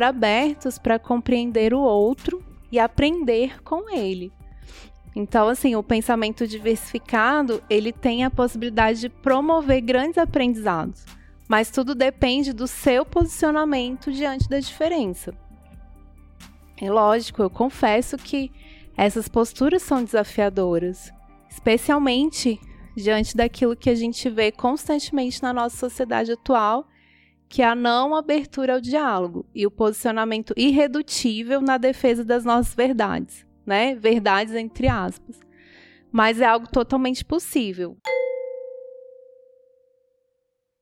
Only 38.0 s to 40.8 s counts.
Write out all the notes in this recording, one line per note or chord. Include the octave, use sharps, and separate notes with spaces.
B4 C5 A5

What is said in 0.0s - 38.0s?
abertos para compreender o outro e aprender com ele. Então, assim, o pensamento diversificado, ele tem a possibilidade de promover grandes aprendizados, mas tudo depende do seu posicionamento diante da diferença. É lógico, eu confesso que essas posturas são desafiadoras, especialmente diante daquilo que a gente vê constantemente na nossa sociedade atual, que é a não abertura ao diálogo e o posicionamento irredutível na defesa das nossas verdades né? Verdades entre aspas. Mas é algo totalmente possível,